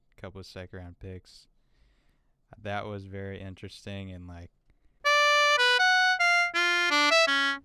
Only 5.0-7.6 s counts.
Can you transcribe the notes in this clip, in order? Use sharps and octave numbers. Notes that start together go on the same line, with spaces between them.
D5
B4
F#5
F5
F4
D4
E5
C#4